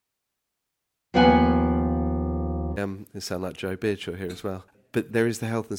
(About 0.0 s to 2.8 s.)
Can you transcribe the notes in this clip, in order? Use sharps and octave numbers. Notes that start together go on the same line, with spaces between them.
D#2 F3 B3 A#4 F#5 G#5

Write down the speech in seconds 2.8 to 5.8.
Um, it sound like Joe Beardshaw here as well, but there is the health and